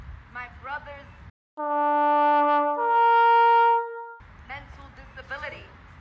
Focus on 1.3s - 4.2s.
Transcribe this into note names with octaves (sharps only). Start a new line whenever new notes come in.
D4
A#4